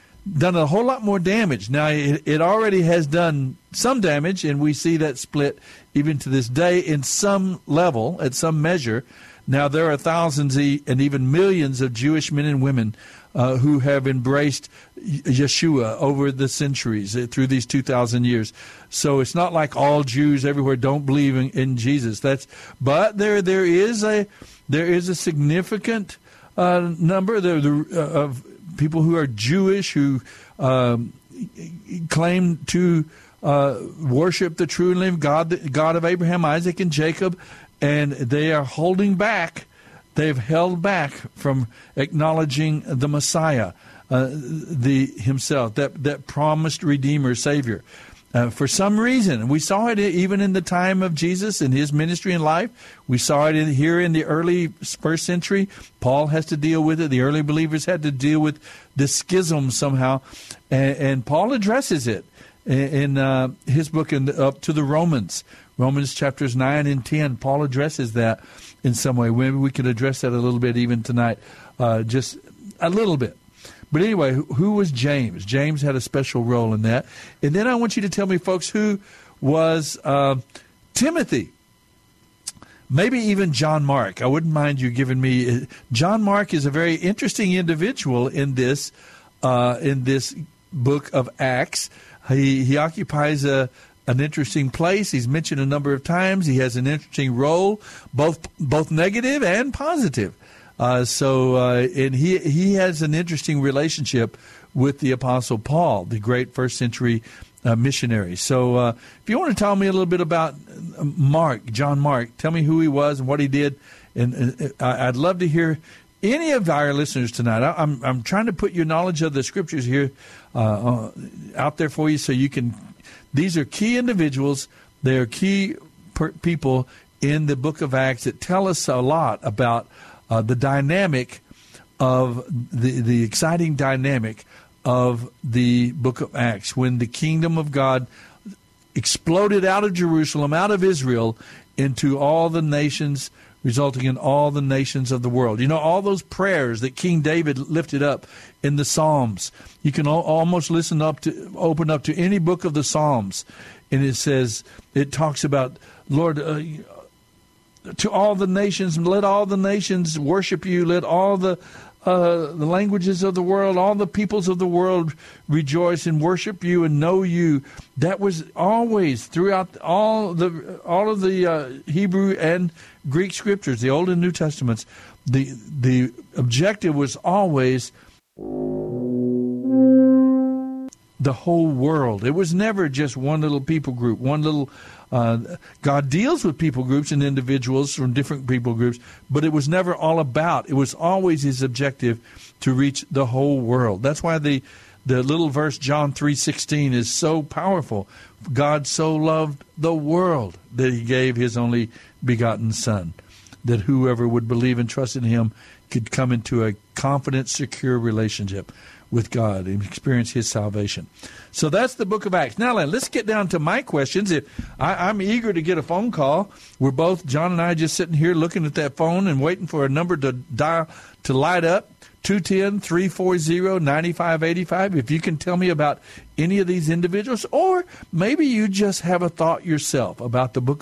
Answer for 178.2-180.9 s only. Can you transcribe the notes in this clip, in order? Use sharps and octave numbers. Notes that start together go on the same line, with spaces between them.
G#1
B2
C4